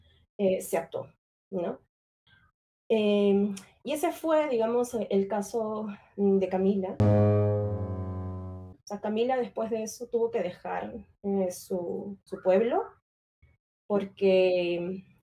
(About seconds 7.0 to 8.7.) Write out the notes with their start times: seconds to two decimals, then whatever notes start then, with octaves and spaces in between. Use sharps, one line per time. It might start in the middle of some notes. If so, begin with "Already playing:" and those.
Already playing: G#2
7.56 F#2